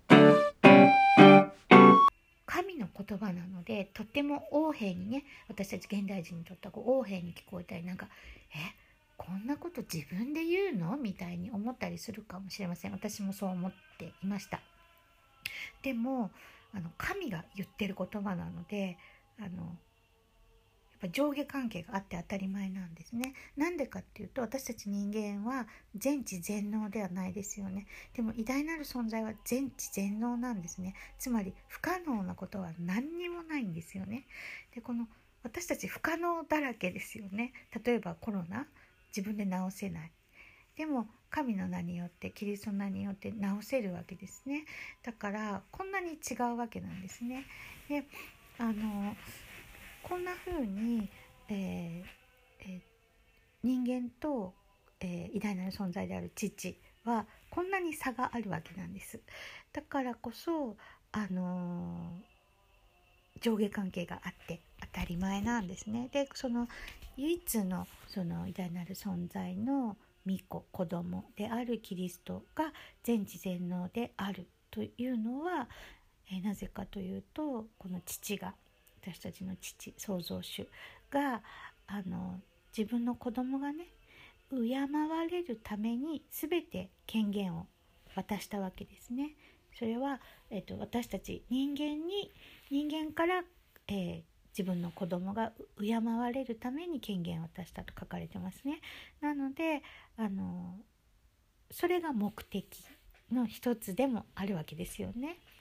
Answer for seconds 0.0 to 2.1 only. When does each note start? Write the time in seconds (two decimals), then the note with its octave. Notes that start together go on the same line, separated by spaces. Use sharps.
0.10 D2 D3 F#3 A3 D5
0.64 C#2 B2 G3 C#4 G5
1.17 D2 D3 G3 D4 G4
1.71 C#3 G3 B3 F#4 A4 C#6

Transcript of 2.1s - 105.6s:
神の言葉なのでとっても横柄にね私たち現代人にとってはこう横柄に聞こえたりなんか「えこんなこと自分で言うの?」みたいに思ったりするかもしれません私もそう思っていましたでもあの神が言ってる言葉なのであのやっぱ上下関係があって当たり前なんですね。なんでかっていうと私たち人間は全知全能ではないですよね。でも偉大なる存在は全知全能なんですね。つまり不可能なことは何にもないんですよね。でこの私たち不可能だらけですよね。例えばコロナ自分で治せない。でも神の名によってキリストの名によって治せるわけですね。だからこんなに違うわけなんですね。であのこんな風に、えーえー、人間と、えー、偉大なる存在である父はこんなに差があるわけなんです。だからこそあの上下関係があって当たり前なんですね。でその唯一のその偉大なる存在の御子子供であるキリストが全知全能であるというのは、え、なぜかというとこの父が私たちの父創造主があの自分の子供がね敬われるために全て権限を渡したわけですね。それは、えーと、私たち人間に人間から、えー、自分の子供が敬われるために権限を渡したと書かれてますね。なのであのそれが目的の一つでもあるわけですよね。